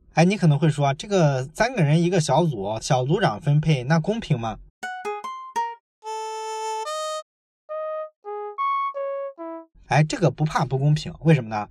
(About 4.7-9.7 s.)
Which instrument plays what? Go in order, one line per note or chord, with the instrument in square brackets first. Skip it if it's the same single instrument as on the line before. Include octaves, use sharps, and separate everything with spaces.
[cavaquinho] F#5
G#4
C6
A#4
[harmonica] A4
D#5
[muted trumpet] D#5
G#4
C#6
C#5
E4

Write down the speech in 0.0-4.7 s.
哎，你可能会说，这个三个人一个小组，小组长分配那公平吗？